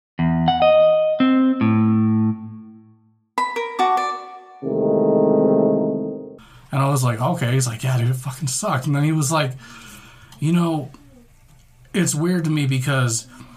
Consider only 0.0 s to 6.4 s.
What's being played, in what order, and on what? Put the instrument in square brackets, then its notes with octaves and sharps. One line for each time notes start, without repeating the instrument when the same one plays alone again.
[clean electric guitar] E2
F#5
D#5
C4
A2
[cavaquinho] B5
A#4
F#4 A5 D6
D5
[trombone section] E2 C3 D#3 G#3 A3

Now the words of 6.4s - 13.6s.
And I was like, okay. He's like, yeah, dude, it fucking sucked. And then he was like, you know, it's weird to me because